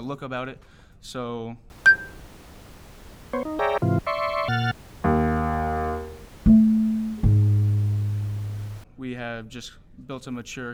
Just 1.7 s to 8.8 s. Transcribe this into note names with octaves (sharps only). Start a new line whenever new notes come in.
G6
B3 C5 C#5
D#4
G#4 C#5 D5 E5 G5 A#5
G#2 C3 E3 F4
D5 E5 C6 C#6
A#2 F#5 F6 A6
D#2
A3
G#2